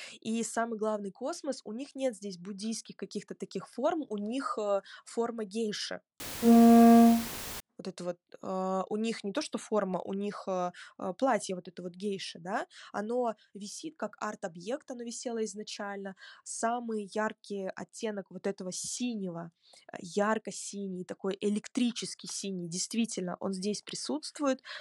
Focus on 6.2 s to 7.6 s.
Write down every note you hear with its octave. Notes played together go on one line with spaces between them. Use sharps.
A#3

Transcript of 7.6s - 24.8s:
вот это вот, э, у них не то что форма, у них э, платье вот это вот гейши, да, оно висит как арт-объект, оно висело изначально. Самый яркий оттенок вот этого синего, ярко-синий, такой электрический синий, действительно, он здесь присутствует